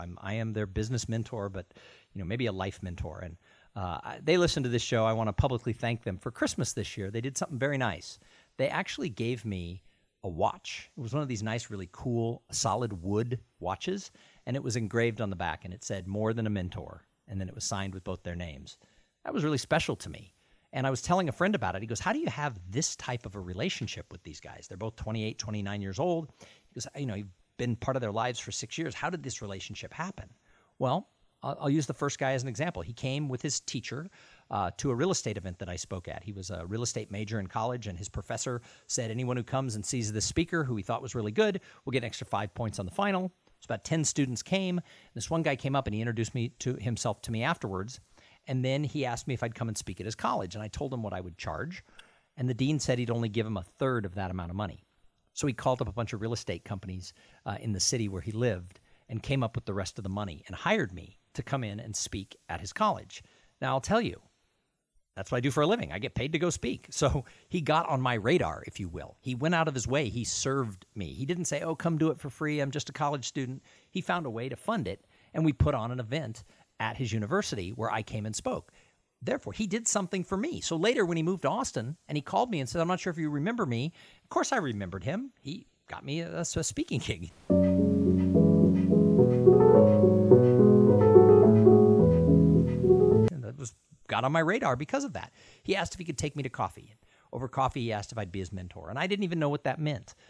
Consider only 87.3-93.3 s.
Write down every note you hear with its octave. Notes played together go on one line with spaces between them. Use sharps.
F#2 D5
C#3 G#3
F#2
E3 G#3
F#2
E3 G#3
B2
F#3 F#4
G#4
A4
B4
G#2 C#5
F#3
B2
G#3
G#2 B4
A4
F#3 F#4
G#4
A2 G#4
F#4
G#3 G#4
E2 B4
C#3 E3 G#3
B2
F#3
F#4
G#4
A2 A4